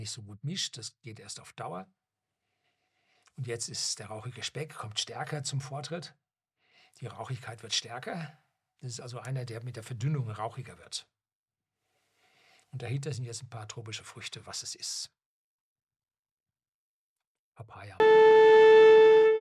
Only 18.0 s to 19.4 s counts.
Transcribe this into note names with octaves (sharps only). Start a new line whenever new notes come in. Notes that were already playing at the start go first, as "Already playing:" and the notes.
Already playing: A4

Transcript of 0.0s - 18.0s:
nicht so gut mischt. Das geht erst auf Dauer. Und jetzt ist der rauchige Speck, kommt stärker zum Vortritt. Die Rauchigkeit wird stärker. Das ist also einer, der mit der Verdünnung rauchiger wird. Und dahinter sind jetzt ein paar tropische Früchte, was es ist. Papaya,